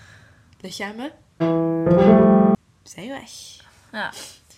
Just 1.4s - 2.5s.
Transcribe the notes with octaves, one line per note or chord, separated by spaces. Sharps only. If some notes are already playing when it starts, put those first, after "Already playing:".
Already playing: E3
F3
G3
A3
G3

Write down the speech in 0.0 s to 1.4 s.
Lichamen